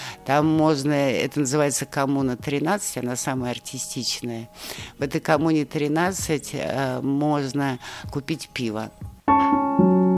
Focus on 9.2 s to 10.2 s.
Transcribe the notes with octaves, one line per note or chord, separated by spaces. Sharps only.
C#4 A5 C#6
C#4
F#3